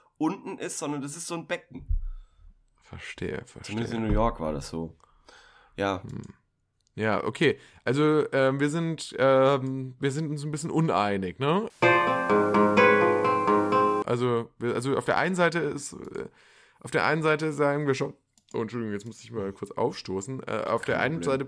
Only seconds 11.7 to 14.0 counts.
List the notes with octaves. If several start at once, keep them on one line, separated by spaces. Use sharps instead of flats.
F3 C5 D5
C4
G#2
G#2
C4 B4 C#5
F3
C4
G#2
C4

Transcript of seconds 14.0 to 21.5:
Also wir, also auf der einen Seite ist äh, auf der einen Seite sagen wir schon oh, Entschuldigung, jetzt musste ich mal kurz aufstoßen. Äh, auf der einen Problem.